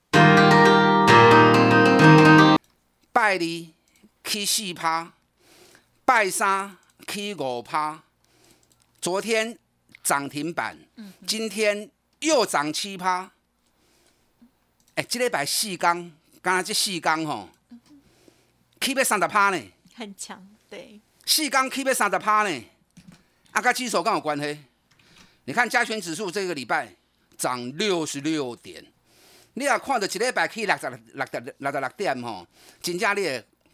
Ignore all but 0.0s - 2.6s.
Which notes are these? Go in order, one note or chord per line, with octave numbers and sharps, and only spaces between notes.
D#3 G3 A#3 F4
G4
A#4
G4
A#2 G3 A#3 F4
D#4
C4
D#4
C4
D#3 A#3 D#4
C4
D#4
G4